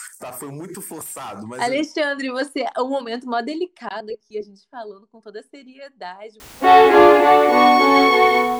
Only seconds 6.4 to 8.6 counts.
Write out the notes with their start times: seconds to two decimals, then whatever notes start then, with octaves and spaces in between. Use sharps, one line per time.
6.61 C#4 F#4 A4
6.91 D4 F4 G#4
7.21 D4 F#4 A4
7.51 B3 D4 F#4 C#6
7.81 C#4 F#4 A4
8.10 B3 F#4 A4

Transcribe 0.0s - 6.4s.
Tá, foi muito forçado, mas. Alexandre, você é um momento mó delicado aqui, a gente falando com toda a seriedade,